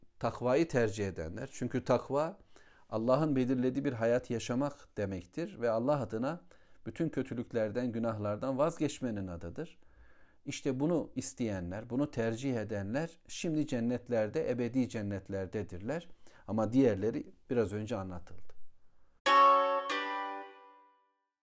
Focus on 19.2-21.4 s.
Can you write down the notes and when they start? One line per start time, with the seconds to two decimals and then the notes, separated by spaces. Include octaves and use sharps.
19.26 C#4 F#4 A4 C#5
19.90 D4 G4 B4